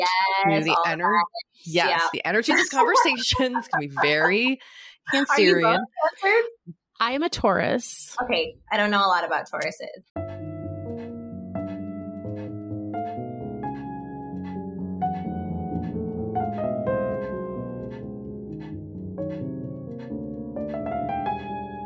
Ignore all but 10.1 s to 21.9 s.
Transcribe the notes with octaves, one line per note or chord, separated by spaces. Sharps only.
G1 E5
D#3
G1
A#3
A#3
F#2
G2 E5
G#3
G#3
G#2
G#2
G#2
A3 F5
B2
C#2
C#3 G#5
F#3
C#3
F#2
G3
F#2
E2 F#5
F1
E2
A#1
A3
A2
F#5
G#3 F5
D#5
B2 E5
C2 C5
C#2
F#3
B2
C#2
C#2
C#2
D#3
G1
F#2
D#3 C#5
C3
C3
A#3
D2
A#3
D2 D5
E5
E1
E5
F5
E1
G5
G3 G#5
G3